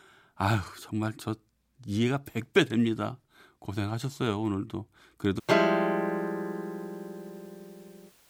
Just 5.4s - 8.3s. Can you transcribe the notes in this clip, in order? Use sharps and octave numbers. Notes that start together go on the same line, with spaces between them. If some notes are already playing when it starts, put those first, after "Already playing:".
F3 G3 G#3 E4